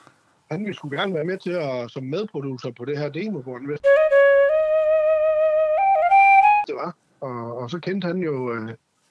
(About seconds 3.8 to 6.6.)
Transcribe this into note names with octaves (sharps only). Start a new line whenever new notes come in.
C#5
D#5
C#5
D#5
G5
D#5
F5
G5
G#5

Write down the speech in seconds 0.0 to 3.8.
han ville sgu gerne være med til at som medproducer på det her demobånd, hvis